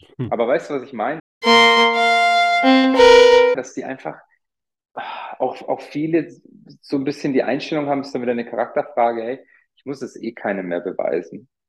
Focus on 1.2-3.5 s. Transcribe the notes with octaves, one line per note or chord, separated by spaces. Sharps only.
A#3 C6
F5
C4
A#4 B4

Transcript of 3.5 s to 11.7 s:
Dass die einfach auch, auch viele so ein bisschen die Einstellung haben, ist dann wieder eine Charakterfrage, hey, ich muss es eh keinem mehr beweisen.